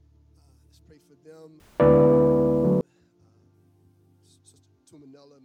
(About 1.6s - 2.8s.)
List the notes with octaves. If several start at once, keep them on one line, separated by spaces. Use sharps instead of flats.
D2 D3 G#3 B3 E4 B4 D5
D3 F#3 A3